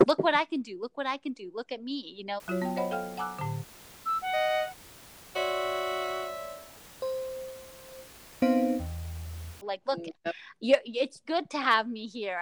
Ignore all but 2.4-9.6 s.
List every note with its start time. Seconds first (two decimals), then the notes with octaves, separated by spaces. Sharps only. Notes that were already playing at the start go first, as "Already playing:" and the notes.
2.48 F#3 F4 F#4 C#5
2.62 B3 G5
2.76 C5 C#5 D#5 F#5 B5
2.91 A4 F5 G5 F6
3.17 F#5 G#5 A#5 D6 E6 F#6
3.38 A2 D3
4.05 E6
4.22 F#5
4.33 D#5
5.36 F#4 C#5 D5 E5 C6
7.02 C5
8.42 B3 C4 D#4 C5 F5
8.80 E2